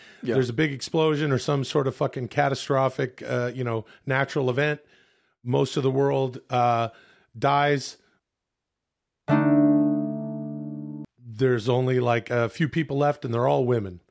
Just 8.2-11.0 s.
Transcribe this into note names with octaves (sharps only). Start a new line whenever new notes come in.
D3 A3 D4 D#4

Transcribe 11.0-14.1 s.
There's only like a few people left, and they're all women.